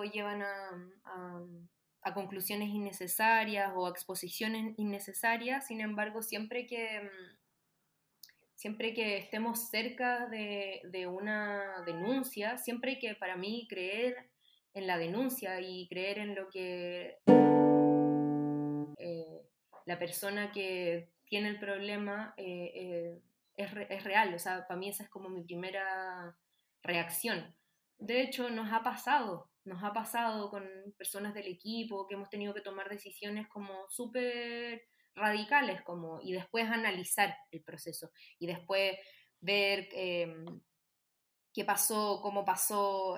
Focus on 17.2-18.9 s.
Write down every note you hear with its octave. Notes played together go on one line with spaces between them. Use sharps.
D3 B3 D4 A#4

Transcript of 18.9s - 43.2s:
eh, la persona que tiene el problema eh, eh, es, es, real. O sea, para mí esa es como mi primera reacción. De hecho, nos ha pasado, nos ha pasado con personas del equipo que hemos tenido que tomar decisiones como súper radicales como, y después analizar el proceso y después ver eh, qué pasó, cómo pasó,